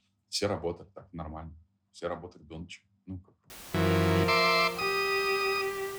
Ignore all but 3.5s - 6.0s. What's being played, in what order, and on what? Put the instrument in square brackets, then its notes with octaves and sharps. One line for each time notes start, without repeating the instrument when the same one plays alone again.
[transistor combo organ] F#2 E3 [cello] F3 A#4
[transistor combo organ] E5 C6 D6
[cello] G4 [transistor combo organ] D#6